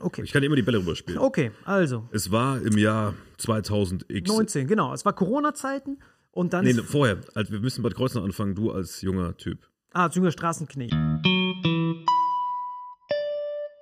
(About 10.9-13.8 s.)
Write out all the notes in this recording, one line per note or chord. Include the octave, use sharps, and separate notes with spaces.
D#2
F#3
E3
B5
D5